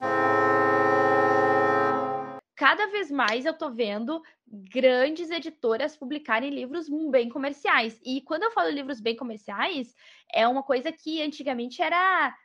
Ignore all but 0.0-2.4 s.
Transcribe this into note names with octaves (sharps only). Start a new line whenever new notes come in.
A2 C#3 C4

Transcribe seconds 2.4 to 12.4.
Cada vez mais eu estou vendo grandes editoras publicarem livros bem comerciais. E quando eu falo livros bem comerciais, é uma coisa que antigamente era